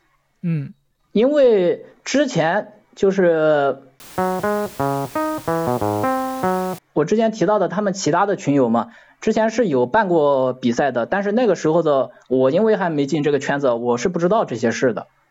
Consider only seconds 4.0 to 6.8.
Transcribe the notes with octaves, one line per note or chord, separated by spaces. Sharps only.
F#3
G#3
C#3
D#4
E3
B2
G#2
C4
F#3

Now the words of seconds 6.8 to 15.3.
我之前提到的他们其他的群友嘛，之前是有办过比赛的，但是那个时候的我因为还没进这个圈子，我是不知道这些事的。